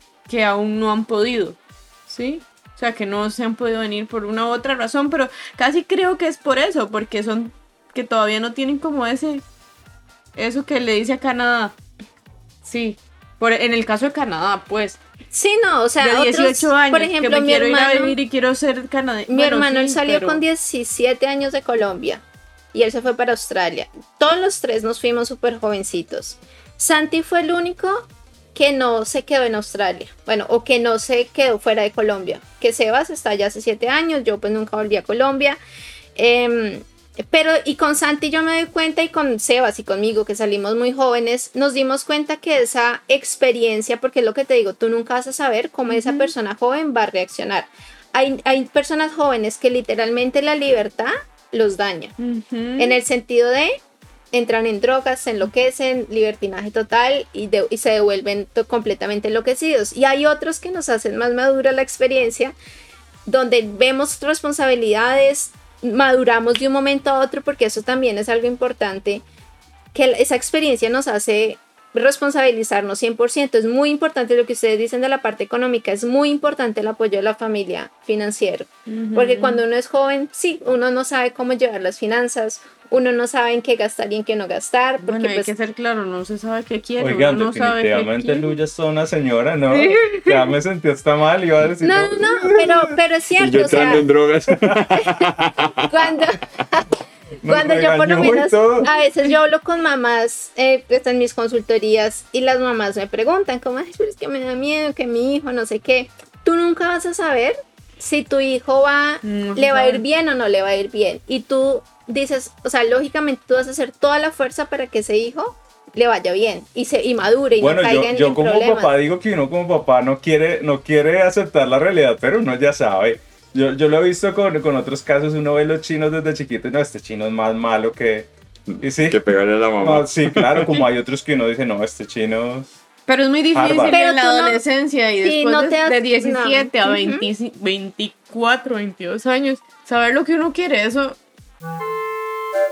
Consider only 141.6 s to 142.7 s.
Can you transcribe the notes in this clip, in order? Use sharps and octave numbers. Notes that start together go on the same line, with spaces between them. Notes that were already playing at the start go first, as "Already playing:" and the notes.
E3
A4 C6
F4 D5 F5 G5